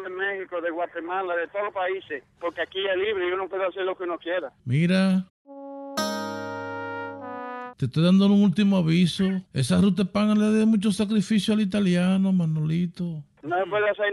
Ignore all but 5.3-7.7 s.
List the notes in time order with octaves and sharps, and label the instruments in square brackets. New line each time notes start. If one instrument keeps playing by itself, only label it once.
[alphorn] C#4
[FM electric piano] G#2 [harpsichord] D#4 [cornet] A#4
[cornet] B3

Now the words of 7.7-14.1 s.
te estoy dando un último aviso. Esa ruta de pan le da mucho sacrificio al italiano, Manolito. No se puede hacer